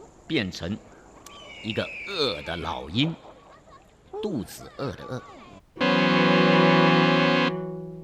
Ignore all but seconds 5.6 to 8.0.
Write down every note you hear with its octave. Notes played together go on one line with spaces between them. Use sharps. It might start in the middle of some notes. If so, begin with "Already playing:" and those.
E3 F#3 B3 C#4 C5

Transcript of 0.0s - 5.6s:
变成一个饿的老鹰，肚子饿的饿，